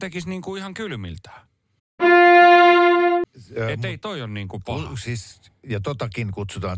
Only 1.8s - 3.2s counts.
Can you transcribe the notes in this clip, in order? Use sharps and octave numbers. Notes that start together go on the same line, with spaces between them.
F4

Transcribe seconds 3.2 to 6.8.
Ö, Et ei toi on niinku paha. Siis, ja totakin kutsutaan